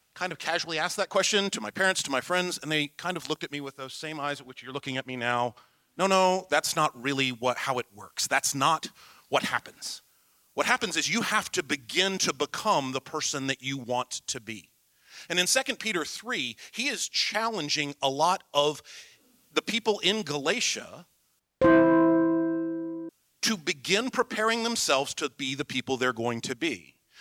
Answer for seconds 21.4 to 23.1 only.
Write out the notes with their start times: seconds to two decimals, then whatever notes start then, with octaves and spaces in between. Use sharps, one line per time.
21.62 E4 C5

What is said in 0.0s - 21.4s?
kind of casually asked that question to my parents, to my friends, and they kind of looked at me with those same eyes at which you're looking at me now. No, no, that's not really what, how it works. That's not what happens. What happens is you have to begin to become the person that you want to be. And in 2 Peter 3, he is challenging a lot of the people in Galatia